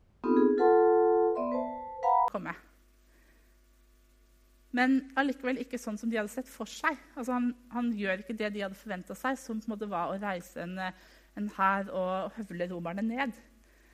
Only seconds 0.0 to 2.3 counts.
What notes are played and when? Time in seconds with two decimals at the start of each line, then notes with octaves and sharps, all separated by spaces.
0.24 B3 C4 D#4 F4 G4 A4
0.37 G#4
0.58 F4 A4 B4 F#5 A5 C6
1.35 B3 D5 E5 C6
1.52 B4 C5 A5
2.03 B4 F5 F#5 G#5 A#5 B5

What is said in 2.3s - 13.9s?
komme. Men allikevel ikke sånn som de hadde sett for seg. Altså han, han, gjør ikke det de hadde forventa seg, som på en måte var å reise en, en hær og høvle romerne ned.